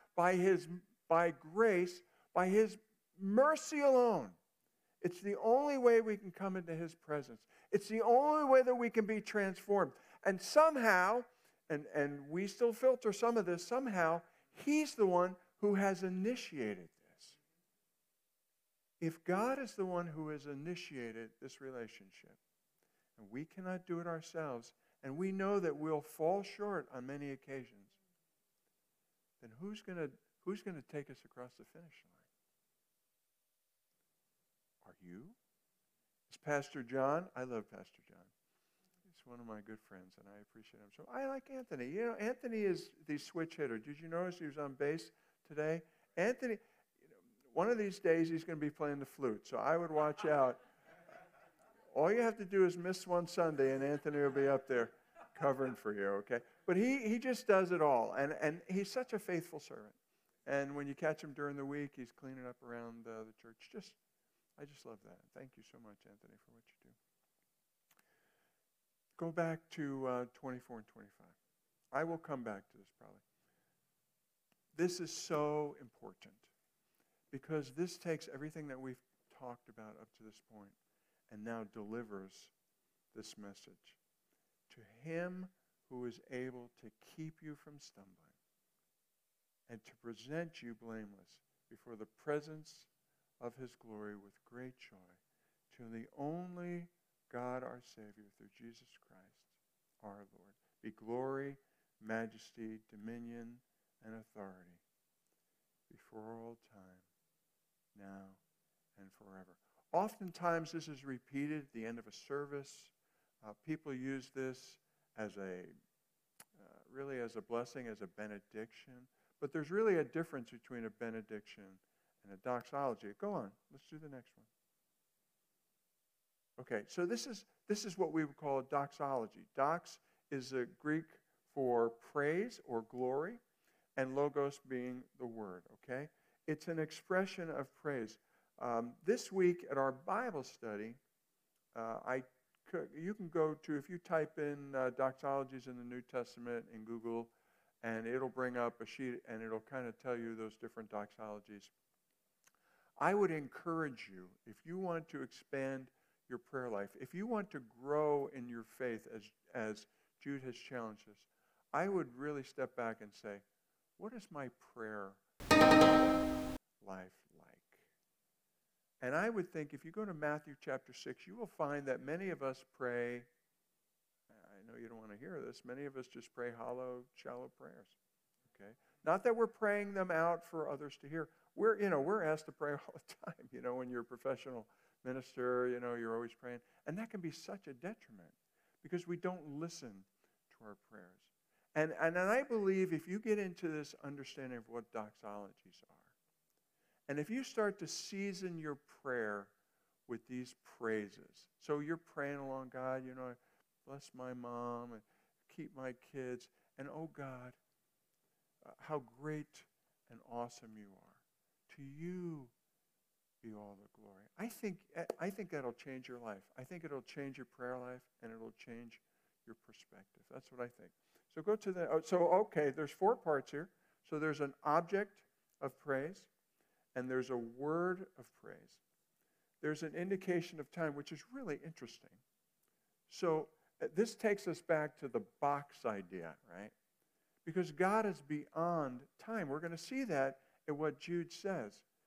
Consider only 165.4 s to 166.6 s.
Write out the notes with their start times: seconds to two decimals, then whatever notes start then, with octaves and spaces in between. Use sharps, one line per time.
165.51 D#4
165.61 C4
165.71 D#4
165.81 C4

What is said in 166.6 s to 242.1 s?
life like? and I would think if you go to Matthew chapter 6, you will find that many of us pray. I know you don't want to hear this. Many of us just pray hollow, shallow prayers. Okay? Not that we're praying them out for others to hear. We're, you know, we're asked to pray all the time. You know, when you're a professional minister, you know, you're always praying. And that can be such a detriment because we don't listen to our prayers. And, and, and I believe if you get into this understanding of what doxologies are, and if you start to season your prayer with these praises, so you're praying along, God, you know, bless my mom and keep my kids, and oh God, uh, how great and awesome you are. To you be all the glory. I think, I think that'll change your life. I think it'll change your prayer life and it'll change your perspective. That's what I think. So go to the, oh, so okay, there's four parts here. So there's an object of praise and there's a word of praise. There's an indication of time, which is really interesting. So uh, this takes us back to the box idea, right? Because God is beyond time. We're going to see that in what Jude says.